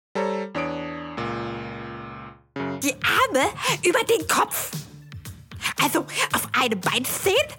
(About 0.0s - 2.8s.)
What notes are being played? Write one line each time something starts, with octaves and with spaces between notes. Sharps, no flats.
G3 A4 C5 C#5 A#5
E2 D4 C#5 D#6 D7
C#2 A#2
F#2 C#3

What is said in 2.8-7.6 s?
die Arme über den Kopf. Also auf einem Bein stehen